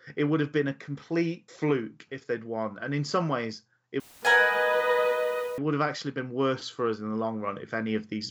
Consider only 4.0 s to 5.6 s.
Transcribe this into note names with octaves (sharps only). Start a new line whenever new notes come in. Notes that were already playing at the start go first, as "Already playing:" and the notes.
A#4 B4 D#5 F#5 G#5